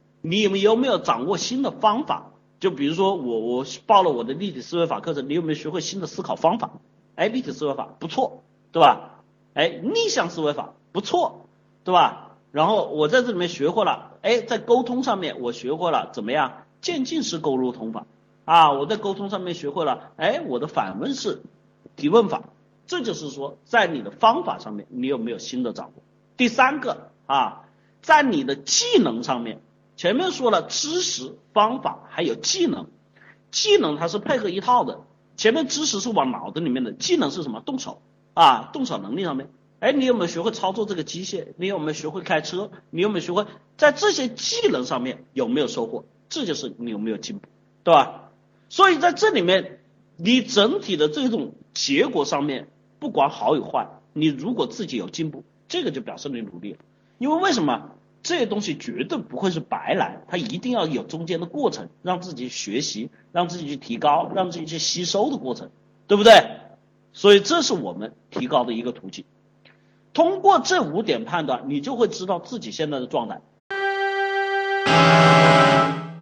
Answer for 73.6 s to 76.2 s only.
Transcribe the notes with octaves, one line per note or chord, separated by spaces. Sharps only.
G4
D3 E3 G#3 C#4 D#4 E5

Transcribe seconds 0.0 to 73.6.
你们有没有掌握新的方法？就比如说，我我报了我的立体思维法课程，你有没有学会新的思考方法？哎，立体思维法不错，对吧？哎，逆向思维法不错，对吧？然后我在这里面学会了，哎，在沟通上面我学会了怎么样渐进式沟通法啊？我在沟通上面学会了，哎，我的反问式。提问法，这就是说，在你的方法上面，你有没有新的掌握？第三个啊，在你的技能上面，前面说了知识、方法还有技能，技能它是配合一套的。前面知识是往脑子里面的，技能是什么？动手啊，动手能力上面，哎，你有没有学会操作这个机械？你有没有学会开车？你有没有学会在这些技能上面有没有收获？这就是你有没有进步，对吧？所以在这里面。你整体的这种结果上面，不管好与坏，你如果自己有进步，这个就表示你努力了。因为为什么这些东西绝对不会是白来，它一定要有中间的过程，让自己学习，让自己去提高，让自己去吸收的过程，对不对？所以这是我们提高的一个途径。通过这五点判断，你就会知道自己现在的状态。